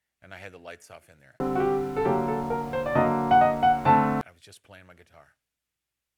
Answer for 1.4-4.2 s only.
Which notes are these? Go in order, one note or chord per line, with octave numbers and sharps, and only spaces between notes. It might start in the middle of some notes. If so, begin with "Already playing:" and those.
Already playing: D3 G3 C4
F#4
G4
A4
D3 F#3 A#3 G4
A4
A#4
C5
D5
D3 F#3 A#3 D#5
F#5
D#5
F#5
D3 A3 C4 A5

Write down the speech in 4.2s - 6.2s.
I was just playing my guitar.